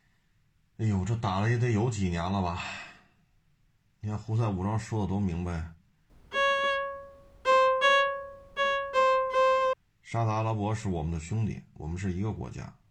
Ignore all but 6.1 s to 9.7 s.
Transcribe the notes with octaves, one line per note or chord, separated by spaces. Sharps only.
C#5
C5
C#5
C#5
C5
C5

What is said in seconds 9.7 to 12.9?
沙特阿拉伯是我们的兄弟，我们是一个国家。